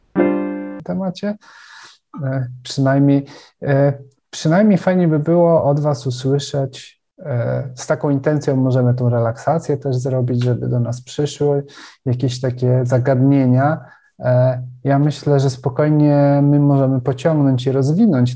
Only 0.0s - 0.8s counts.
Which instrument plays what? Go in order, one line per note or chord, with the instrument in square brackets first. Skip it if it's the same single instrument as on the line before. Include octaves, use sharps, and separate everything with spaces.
[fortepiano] G3 D4 F4 C5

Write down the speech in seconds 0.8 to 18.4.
temacie. E, przynajmniej, e, przynajmniej fajnie by było od Was usłyszeć. Z taką intencją możemy tą relaksację też zrobić, żeby do nas przyszły jakieś takie zagadnienia. Ja myślę, że spokojnie my możemy pociągnąć i rozwinąć